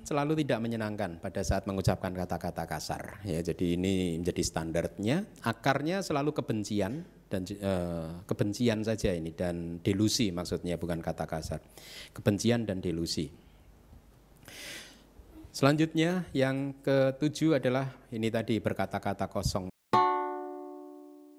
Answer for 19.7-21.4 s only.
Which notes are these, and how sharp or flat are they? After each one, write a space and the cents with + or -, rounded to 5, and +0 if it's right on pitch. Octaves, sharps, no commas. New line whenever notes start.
D4 +5 F#4 -20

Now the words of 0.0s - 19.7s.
selalu tidak menyenangkan pada saat mengucapkan kata-kata kasar. Ya, jadi ini menjadi standarnya. Akarnya selalu kebencian dan uh, kebencian saja ini dan delusi maksudnya bukan kata kasar. Kebencian dan delusi. Selanjutnya yang ketujuh adalah ini tadi berkata-kata kosong.